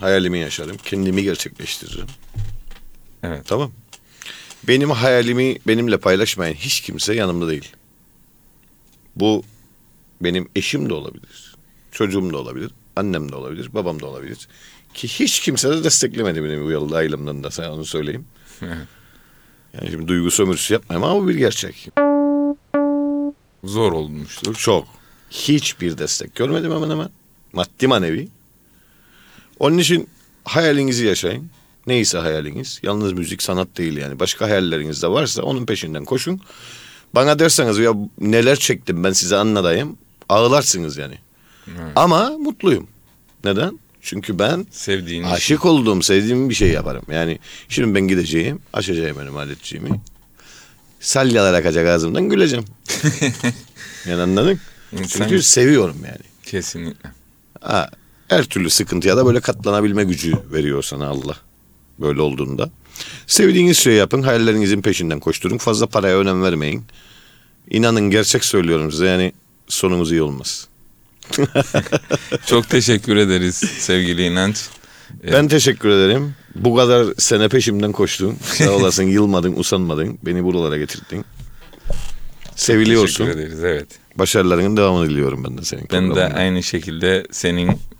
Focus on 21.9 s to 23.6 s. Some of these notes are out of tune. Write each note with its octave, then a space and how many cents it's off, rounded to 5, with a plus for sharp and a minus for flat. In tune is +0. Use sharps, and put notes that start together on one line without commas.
D4 -35
D4 -35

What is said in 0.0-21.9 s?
Hayalimi yaşarım. Kendimi gerçekleştiririm. Evet. Tamam. Benim hayalimi benimle paylaşmayan hiç kimse yanımda değil. Bu benim eşim de olabilir. Çocuğum da olabilir. Annem de olabilir. Babam da olabilir. Ki hiç kimse de desteklemedi beni bu yolda ayrılımdan da sana onu söyleyeyim. Yani şimdi duygu sömürüsü yapmayayım ama bu bir gerçek.